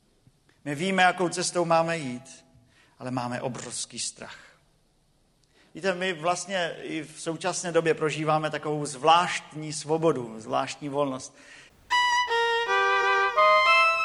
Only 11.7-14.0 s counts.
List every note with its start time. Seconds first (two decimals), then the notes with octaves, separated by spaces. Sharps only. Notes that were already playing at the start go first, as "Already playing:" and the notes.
11.91 B5
12.28 A#4
12.68 G4 B4
13.02 G4
13.37 D#5 C6
13.67 E5 E6